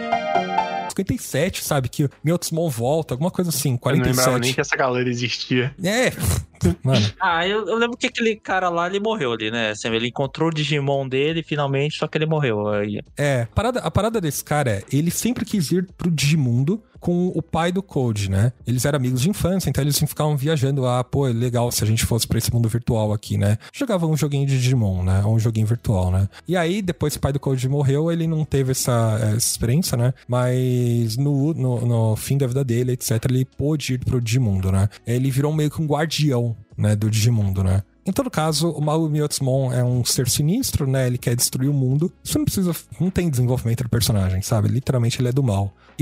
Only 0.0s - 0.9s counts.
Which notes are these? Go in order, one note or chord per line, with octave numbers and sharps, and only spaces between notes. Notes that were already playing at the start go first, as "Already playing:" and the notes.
Already playing: A#3 D#5 F5
F5 G5
F#3 F5 G5
G5 A5